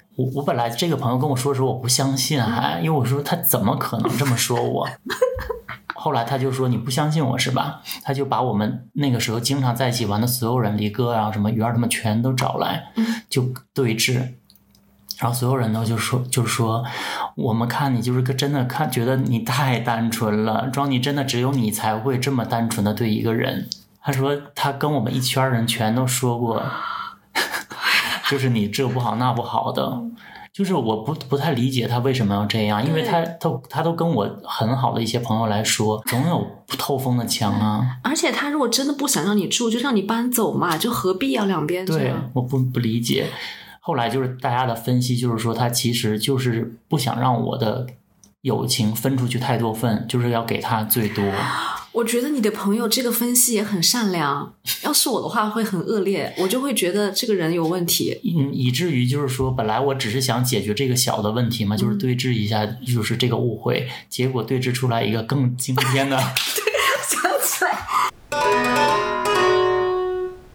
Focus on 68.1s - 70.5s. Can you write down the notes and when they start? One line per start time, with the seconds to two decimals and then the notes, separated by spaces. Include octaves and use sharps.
68.32 D4
68.40 A#2 B3
68.44 G#3
68.52 B3
68.64 B3
68.76 D4
68.87 B2 G#3 F4
69.25 G#4
69.34 A#2 G#3 F#4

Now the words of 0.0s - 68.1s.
我我本来这个朋友跟我说的时候，我不相信，还因为我说他怎么可能这么说我。后来他就说你不相信我是吧？他就把我们那个时候经常在一起玩的所有人，李哥啊什么鱼儿他们全都找来，就对峙。然后所有人都就说，就是说，我们看你就是个真的看，觉得你太单纯了，庄你真的只有你才会这么单纯的对一个人。他说他跟我们一圈人全都说过，就是你这不好那不好的，就是我不不太理解他为什么要这样，因为他他他都跟我很好的一些朋友来说，总有不透风的墙啊。而且他如果真的不想让你住，就让你搬走嘛，就何必要两边对，我不不理解。后来就是大家的分析，就是说他其实就是不想让我的友情分出去太多份，就是要给他最多。我觉得你的朋友这个分析也很善良， 要是我的话会很恶劣，我就会觉得这个人有问题，嗯，以至于就是说，本来我只是想解决这个小的问题嘛，就是对峙一下，就是这个误会，结果对峙出来一个更惊天的。对，想起来，